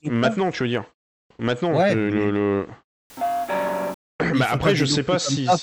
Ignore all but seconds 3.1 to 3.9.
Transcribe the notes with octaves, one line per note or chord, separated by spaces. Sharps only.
C3 F5
A#2 C#3 F#3 G3 D5 A#5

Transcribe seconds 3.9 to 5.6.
Bah, après, je sais pas si.